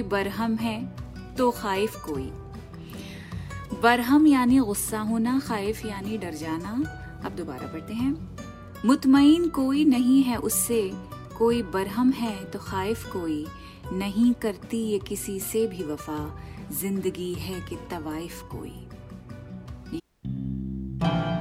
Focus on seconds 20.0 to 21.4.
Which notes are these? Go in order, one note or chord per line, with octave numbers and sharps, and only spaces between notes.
C2
A#1 D3 E3 F3 G5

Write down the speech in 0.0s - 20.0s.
बरहम है तो खाइफ कोई। बरहम यानी गुस्सा होना, खाइफ यानी डर जाना। अब दोबारा पढ़ते हैं, मुतमईन कोई नहीं है उससे, कोई बरहम है तो खाइफ कोई। नहीं करती ये किसी से भी वफा। ज़िंदगी है कि तवाइफ कोई।